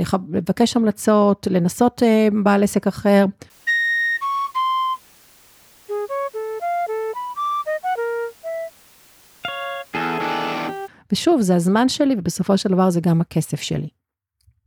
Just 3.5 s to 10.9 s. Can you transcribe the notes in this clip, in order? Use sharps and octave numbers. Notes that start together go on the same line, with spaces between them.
A#6
C#6
C6
G#4
C#5
A4
F5
A4
B5
D6
D#5
F#5
A#4
E5
C#5 F5
E2 G#4 A4 G#5
E2 D#3 D4
G4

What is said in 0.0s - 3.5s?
לבקש המלצות, לנסות אה, בעל עסק אחר,